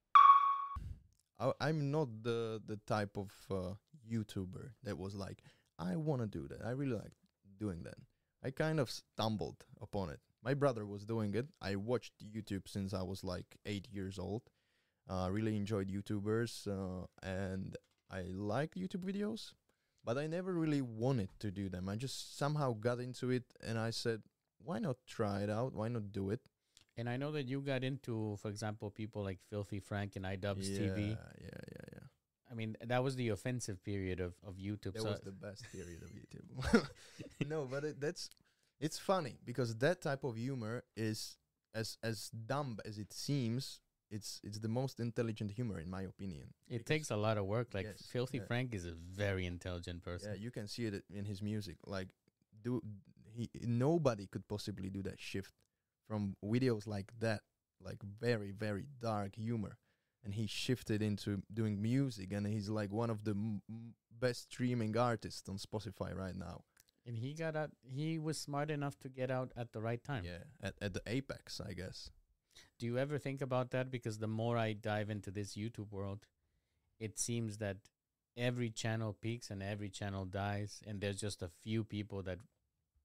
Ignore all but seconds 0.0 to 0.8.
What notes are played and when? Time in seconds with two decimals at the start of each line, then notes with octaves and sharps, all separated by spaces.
0.15 C#6